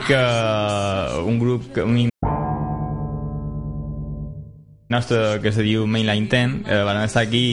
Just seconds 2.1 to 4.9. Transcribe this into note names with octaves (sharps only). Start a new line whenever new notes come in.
G#1 D2 D3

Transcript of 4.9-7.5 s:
nostre que se diu Mainline 10 eh, van estar aquí